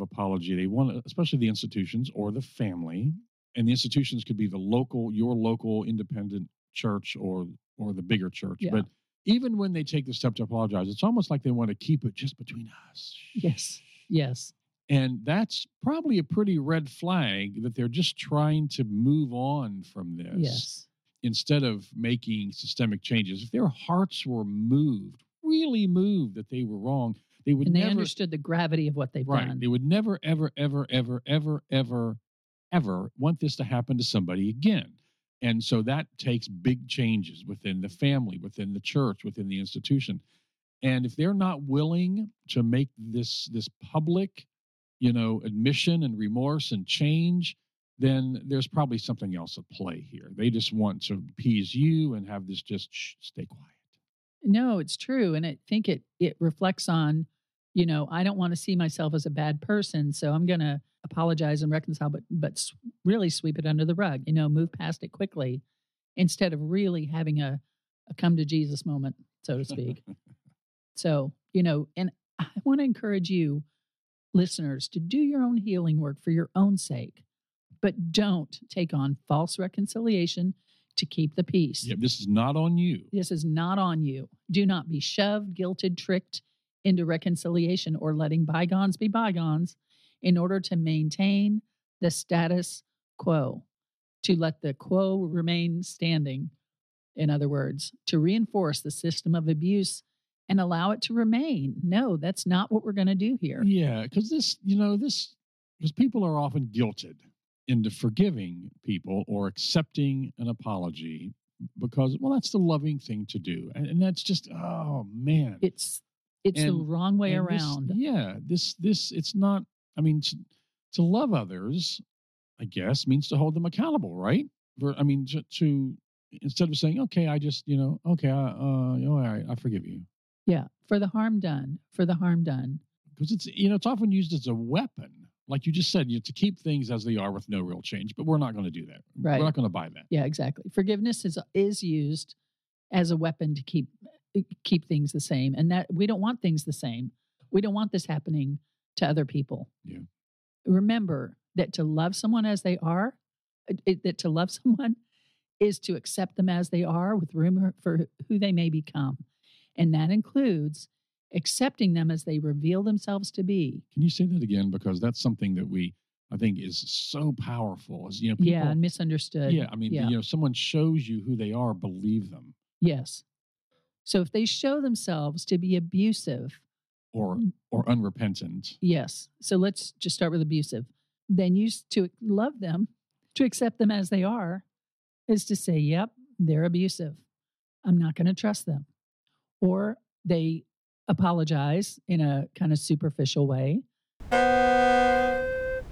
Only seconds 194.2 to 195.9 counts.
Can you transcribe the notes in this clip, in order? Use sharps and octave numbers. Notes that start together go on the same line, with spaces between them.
B3 C5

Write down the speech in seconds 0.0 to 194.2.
apology they want to, especially the institutions or the family and the institutions could be the local your local independent church or or the bigger church Yeah. but even when they take the step to apologize it's almost like they want to keep it just between us Yes. Yes. And that's probably a pretty red flag that they're just trying to move on from this Yes. instead of making systemic changes if their hearts were moved really moved that they were wrong they would And they never understood the gravity of what they've right done. they would never ever ever ever ever ever ever want this to happen to somebody again and so that takes big changes within the family within the church within the institution and if they're not willing to make this this public you know admission and remorse and change then there's probably something else at play here they just want to appease you and have this just shh, stay quiet No, it's true. And I think it it reflects on, you know, I don't want to see myself as a bad person. So I'm going to apologize and reconcile, but, but really sweep it under the rug, you know, move past it quickly instead of really having a, a come to Jesus moment, so to speak. so, you know, and I want to encourage you, listeners, to do your own healing work for your own sake, but don't take on false reconciliation to keep the peace. yeah, this is not on you This is not on you. Do not be shoved, guilted, tricked into reconciliation or letting bygones be bygones in order to maintain the status quo, to let the quo remain standing. In other words, to reinforce the system of abuse and allow it to remain. No, that's not what we're going to do here. Yeah, because this, you know, this, because people are often guilted into forgiving people or accepting an apology because, well, that's the loving thing to do. And, and that's just, oh, man. It's it's the wrong way And this- around. yeah, this, this, it's not, I mean, to, to love others, I guess, means to hold them accountable, right? For, I mean, to, to, instead of saying, okay, I just, you know, okay, I, uh, you know, all right, I forgive you. Yeah, for the harm done, for the harm done. because it's you know it's often used as a weapon like you just said, you know, to keep things as they are with no real change. But we're not going to do that. Right. We're not going to buy that. Yeah, exactly. Forgiveness is is used as a weapon to keep keep things the same, and that we don't want things the same. We don't want this happening to other people. Yeah. Remember that to love someone as they are, it, that to love someone is to accept them as they are with room for who they may become, and that includes accepting them as they reveal themselves to be. Can you say that again? Because that's something that we, I think, is so powerful. Is you know, people, yeah, and misunderstood. yeah. I mean, yeah. you know, someone shows you who they are, believe them, Yes. So if they show themselves to be abusive, or or unrepentant. yes. So let's just start with abusive. Then you to love them, to accept them as they are, is to say, "Yep, they're abusive. I'm not going to trust them." Or they apologize in a kind of superficial way.